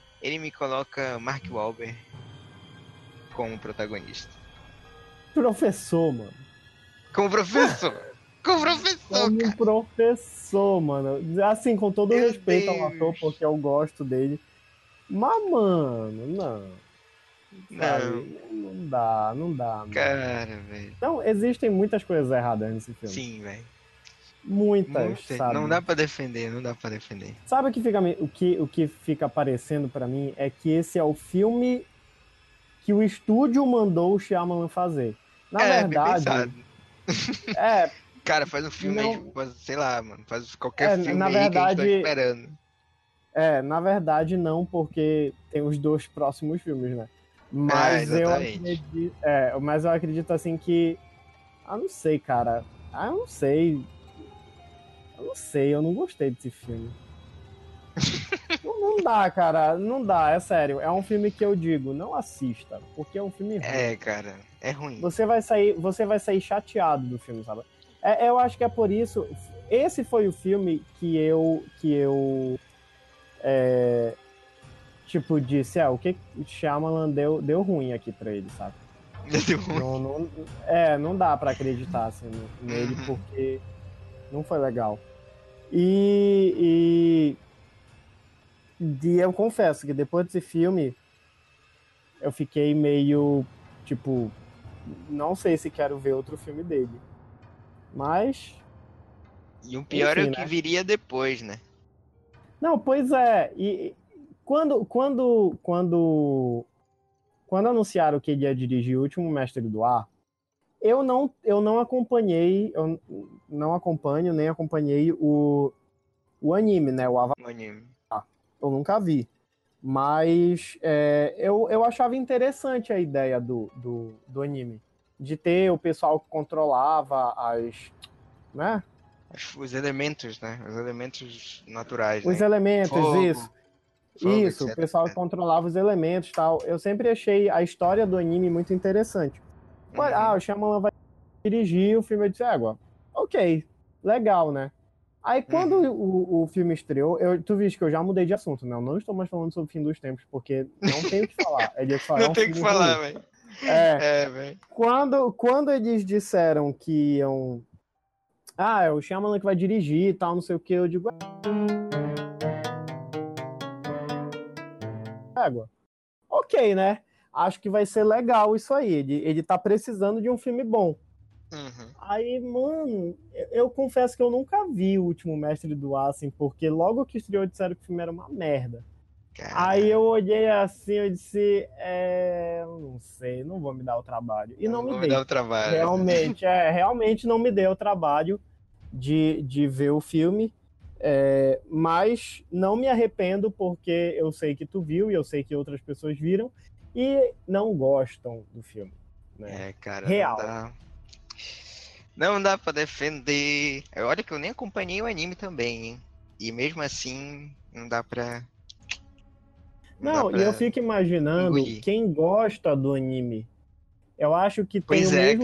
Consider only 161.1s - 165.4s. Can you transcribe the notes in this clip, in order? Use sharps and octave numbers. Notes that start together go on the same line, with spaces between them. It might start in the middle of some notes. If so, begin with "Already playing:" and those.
Already playing: E3
G3
G#3 A3
F4
D3 G#3
G#3
A#2 D#3
B3
C3
D#3
C3
C#4
D3 B3
B3
A#4
E4
A2 C3
C3